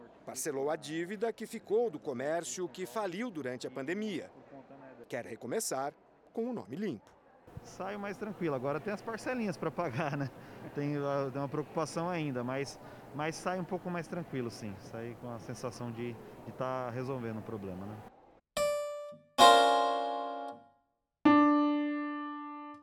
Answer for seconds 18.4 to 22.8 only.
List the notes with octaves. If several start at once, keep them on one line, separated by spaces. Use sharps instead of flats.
D5
C#4 D4 F4 A#4 C5
D4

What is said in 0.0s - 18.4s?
Parcelou a dívida que ficou do comércio que faliu durante a pandemia. Quer recomeçar com o nome limpo. Saio mais tranquilo. Agora tem as parcelinhas para pagar, né? Tem, ah, tem uma preocupação ainda, mas, mas sai um pouco mais tranquilo, sim. Sai com a sensação de estar tá resolvendo o problema, né?